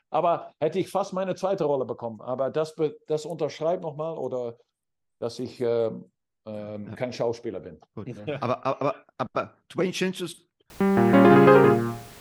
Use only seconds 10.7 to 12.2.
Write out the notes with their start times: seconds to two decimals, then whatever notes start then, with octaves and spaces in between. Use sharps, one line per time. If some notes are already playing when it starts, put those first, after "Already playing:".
10.80 G3
10.97 A#2
11.13 G3 C#4 F4
11.25 F4 G#4
11.30 C#3
11.36 F4 G#4
11.47 G3 G#4 C5
11.55 G4 A#4
11.64 A#2 F4 G#4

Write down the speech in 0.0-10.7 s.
Aber hätte ich fast meine zweite Rolle bekommen. Aber das, das unterschreibt nochmal oder dass ich äh, ähm, kein Schauspieler bin. Ja. Aber, aber, aber Dwayne Chinches